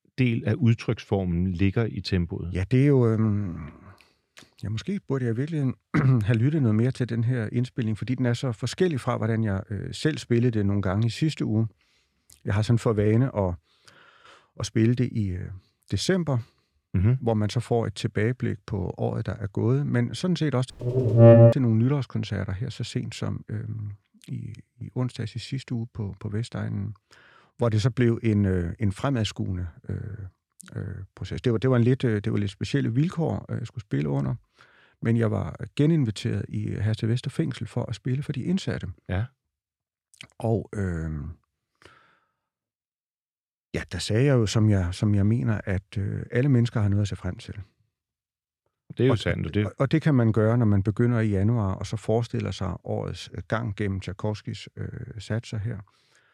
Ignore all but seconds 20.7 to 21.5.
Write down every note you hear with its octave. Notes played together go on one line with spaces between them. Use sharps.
B2
C3
A2
A#2